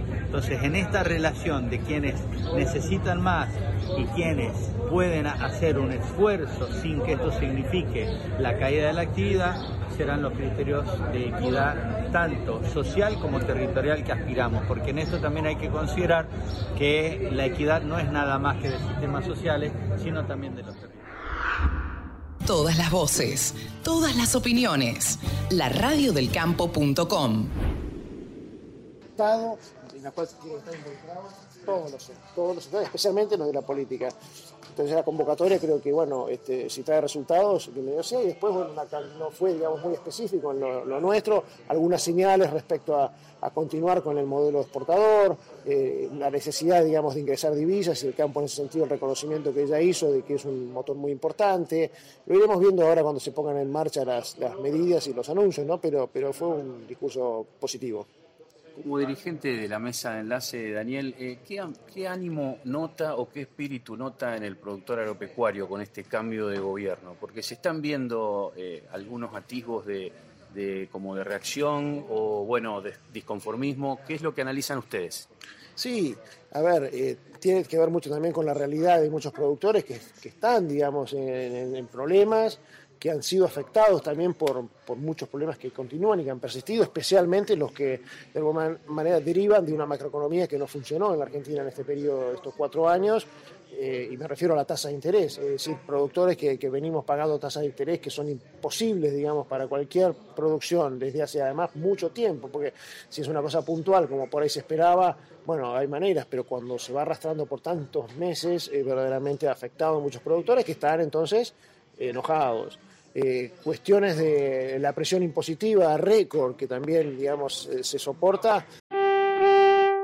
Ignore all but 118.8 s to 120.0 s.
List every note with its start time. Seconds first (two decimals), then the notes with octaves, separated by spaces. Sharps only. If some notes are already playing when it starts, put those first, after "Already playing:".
118.93 G4
119.40 G4